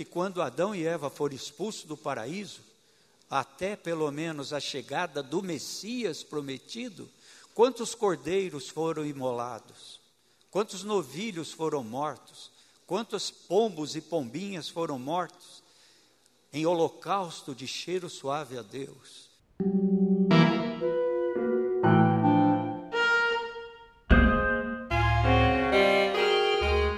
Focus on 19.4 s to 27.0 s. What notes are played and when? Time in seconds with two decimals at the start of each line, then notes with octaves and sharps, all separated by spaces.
19.60 F#3 G3
20.31 E3 A#3
20.80 F4 B4
21.35 A#3 F#4
21.83 A2 E3 G5 F#6
22.22 F3 D4 G5
22.94 A#4
24.11 G#3 A#3 C5 D#6
24.91 C#2 A2 F4 G#5
25.23 C#3 C4 F#4
25.72 G3 F4 D5 D#5
26.14 F#4 G#4 A#4 G5 F6
26.61 D2 G#3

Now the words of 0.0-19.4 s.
quando Adão e Eva foram expulsos do paraíso, até pelo menos a chegada do Messias prometido, quantos cordeiros foram imolados, quantos novilhos foram mortos, quantos pombos e pombinhas foram mortos? Em holocausto de cheiro suave a Deus,